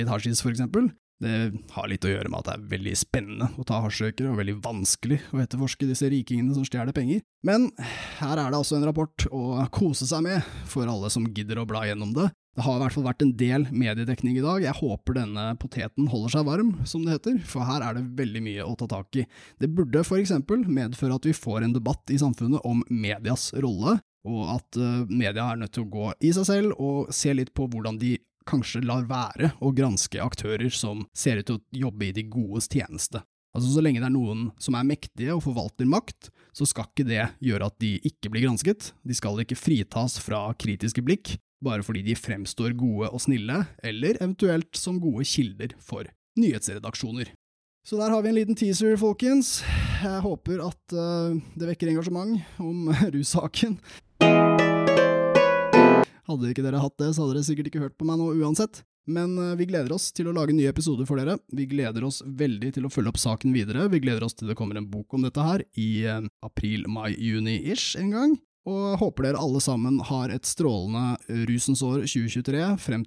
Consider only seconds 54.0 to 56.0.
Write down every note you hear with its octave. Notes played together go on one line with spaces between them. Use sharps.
E3 G#3 B3 D#5 F5
D5 E5
C#5
C5 D5
B4 C#5
C3 F3 G#3 B3 A4 B4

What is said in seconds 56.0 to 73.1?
Hadde ikke dere hatt det, så hadde dere sikkert ikke hørt på meg nå uansett. Men uh, vi gleder oss til å lage nye episoder for dere. Vi gleder oss veldig til å følge opp saken videre. Vi gleder oss til det kommer en bok om dette her i uh, april, mai, juni-ish en gang og håper dere alle sammen har et strålende rusens år 2023 frem